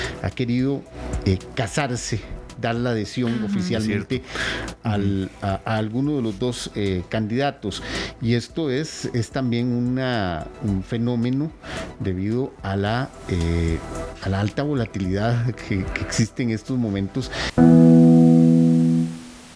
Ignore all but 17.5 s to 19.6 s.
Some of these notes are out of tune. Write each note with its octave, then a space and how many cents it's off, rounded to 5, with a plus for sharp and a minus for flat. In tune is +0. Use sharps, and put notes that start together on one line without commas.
E3 +0 B3 +0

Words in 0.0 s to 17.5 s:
ha querido eh, casarse dar la adhesión uh -huh, oficialmente al, a, a, alguno de los dos eh, candidatos. Y esto es, es también una, un fenómeno debido a la, eh, a la alta volatilidad que, que, existe en estos momentos